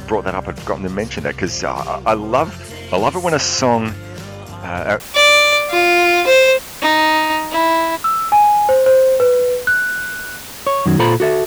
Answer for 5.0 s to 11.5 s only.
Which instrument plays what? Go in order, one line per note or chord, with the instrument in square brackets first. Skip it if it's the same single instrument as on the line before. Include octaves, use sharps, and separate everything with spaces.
[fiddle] D5
F4
C5
D#4
E4
[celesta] E6
G#5
C5
C5
B4
F#6
[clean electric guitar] C#5
F#2 D#3 F#3
A#2 F4 A4 C5 A#5 B5
F#4 A4 E5